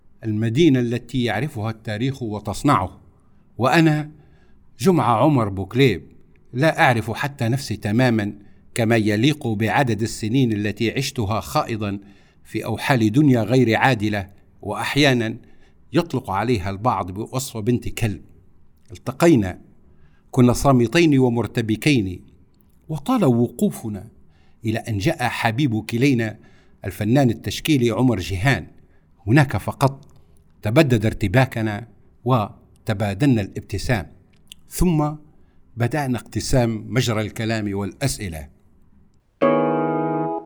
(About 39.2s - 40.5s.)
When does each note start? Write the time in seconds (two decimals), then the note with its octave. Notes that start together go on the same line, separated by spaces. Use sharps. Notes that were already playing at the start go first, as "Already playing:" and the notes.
39.42 D#3 B3 E4 G#4 C#5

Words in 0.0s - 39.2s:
المدينة التي يعرفها التاريخ وتصنعه. وأنا جمعة عمر بوكليب لا أعرف حتى نفسي تماما كما يليق بعدد السنين التي عشتها خائضا في أوحال دنيا غير عادلة وأحيانا يطلق عليها البعض بوصف بنت كلب. التقينا كنا صامتين ومرتبكين وطال وقوفنا إلى أن جاء حبيب كلينا الفنان التشكيلي عمر جيهان. هناك فقط تبدد ارتباكنا وتبادلنا الابتسام. ثم بدأنا اقتسام مجرى الكلام والأسئلة.